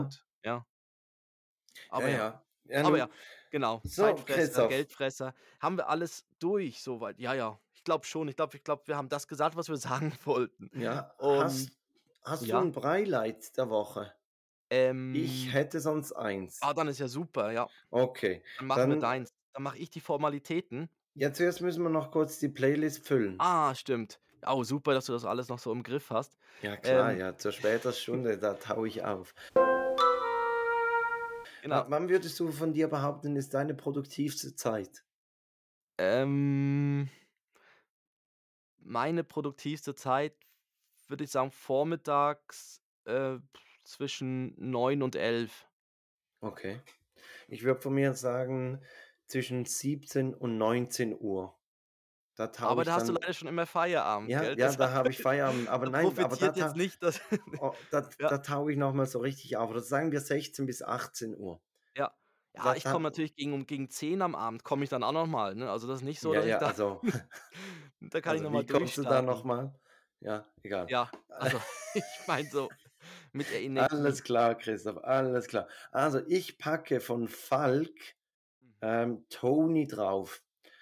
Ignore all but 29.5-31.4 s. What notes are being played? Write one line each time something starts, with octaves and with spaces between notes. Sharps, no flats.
C5
B4 D6 E6
A#4